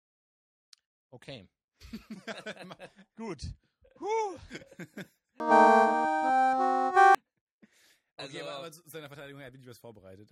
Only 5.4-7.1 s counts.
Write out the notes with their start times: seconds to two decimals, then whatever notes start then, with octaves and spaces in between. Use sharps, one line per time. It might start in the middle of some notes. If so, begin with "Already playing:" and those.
Already playing: A#3 D#4
5.49 A3 G5
5.86 D#4
6.23 C4
6.59 F#4
6.96 G4 G5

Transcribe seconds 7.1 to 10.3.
Also, okay, aber, aber zu seiner Verteidigung, er hat wirklich was vorbereitet.